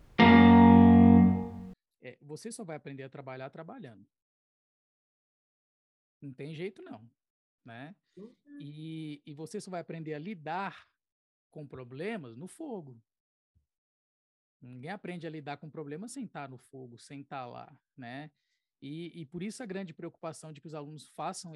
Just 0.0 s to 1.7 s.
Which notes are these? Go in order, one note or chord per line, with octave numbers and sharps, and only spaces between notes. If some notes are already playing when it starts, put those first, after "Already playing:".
F#2 A#3